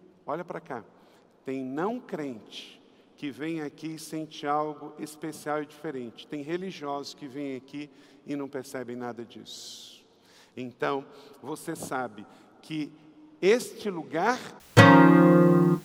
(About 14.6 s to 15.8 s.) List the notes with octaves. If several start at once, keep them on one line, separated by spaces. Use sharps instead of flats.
D#3 F3 C#4